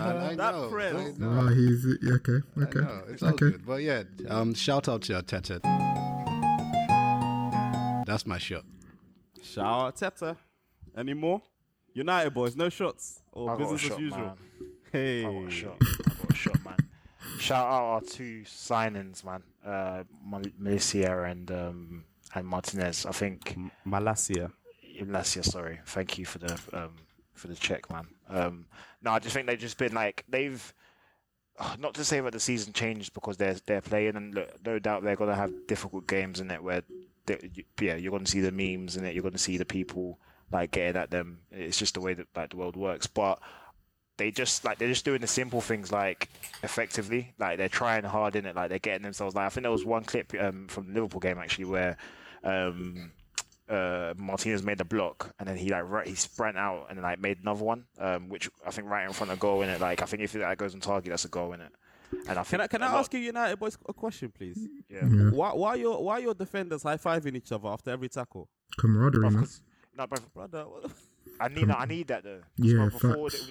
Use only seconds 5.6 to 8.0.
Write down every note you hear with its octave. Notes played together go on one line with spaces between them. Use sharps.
C#3 F#3 B3 G#5
G#5
F#5
D#3 A#3 A#5
G#5
F#5
F5
B2 G#3 B3 G#5
A#5
B2 G#3 B3 G#5
F#5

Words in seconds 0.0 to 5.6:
her. I That know. press. I know. Ah, he's yeah, okay, I okay, know. It's all okay. good. But yeah, um, shout out to Arteta.